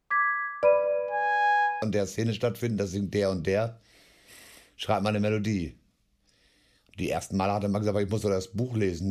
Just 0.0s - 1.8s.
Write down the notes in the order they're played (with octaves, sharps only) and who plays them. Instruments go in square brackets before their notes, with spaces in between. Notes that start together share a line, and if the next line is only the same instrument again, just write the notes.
[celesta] D6 G#6 B6
[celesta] B4 B5 D#7 [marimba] D5
[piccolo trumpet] G#5